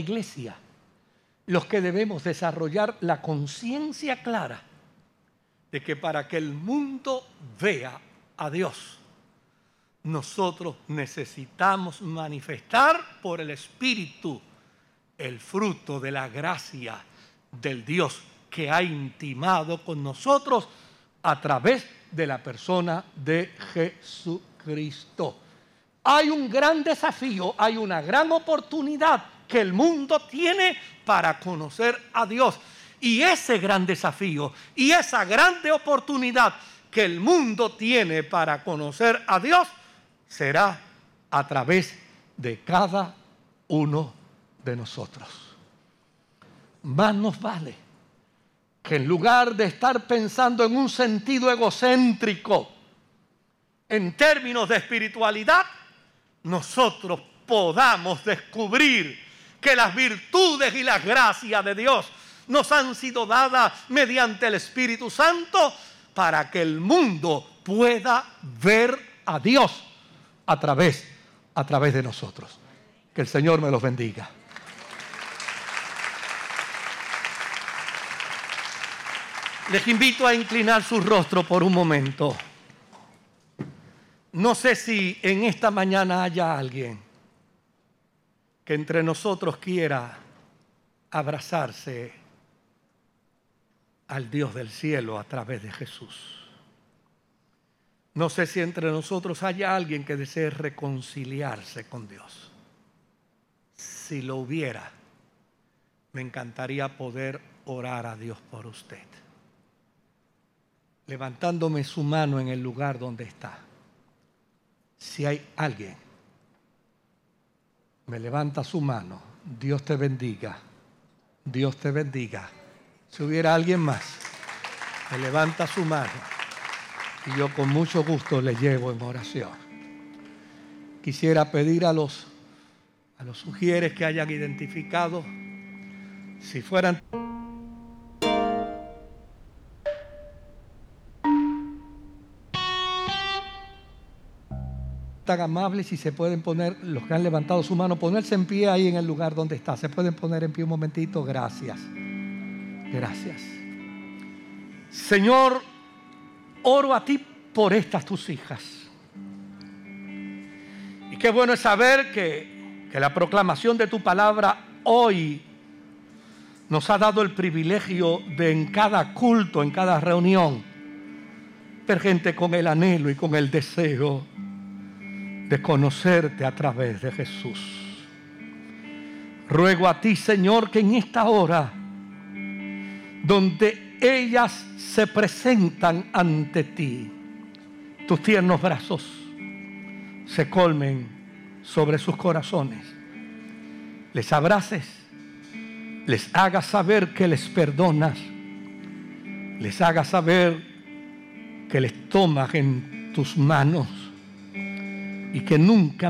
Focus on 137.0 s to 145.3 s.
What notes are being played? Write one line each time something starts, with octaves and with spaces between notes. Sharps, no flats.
A#3
G#2 A#3 D#4 A#4 D5 F5
D5
D4
F#4
G4
C2